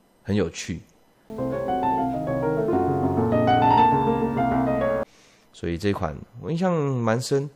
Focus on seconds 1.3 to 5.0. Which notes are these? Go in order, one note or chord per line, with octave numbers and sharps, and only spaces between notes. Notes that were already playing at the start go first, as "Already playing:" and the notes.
Already playing: A3
C2 C5
C3 C#5
F#3 F#5
C2 A5
C2 F5
D#3 D#5
C2 C#5
D#3 A#4
A3 A4
F4
F#2 F#4
C#3
F#2
A#2 A4
A#1 D#5
A#1 F#5
A#1 A5
A#5
A#3 A5
C#2
A#3
A#3
C2 F5
C2
A3 D#5
C#5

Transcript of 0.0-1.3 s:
很有趣。